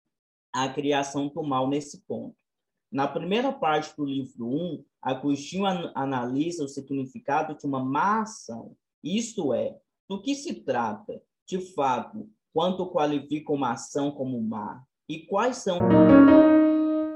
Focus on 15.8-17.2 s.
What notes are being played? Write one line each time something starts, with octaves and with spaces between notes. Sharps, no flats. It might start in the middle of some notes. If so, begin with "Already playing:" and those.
Already playing: A#2 F#3 A#3
D#4
C#4
D#4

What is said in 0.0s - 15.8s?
a criação do mal nesse ponto. Na primeira parte do livro 1, Agostinho analisa o significado de uma má ação, isto é, do que se trata, de fato, quanto qualifica uma ação como má e quais são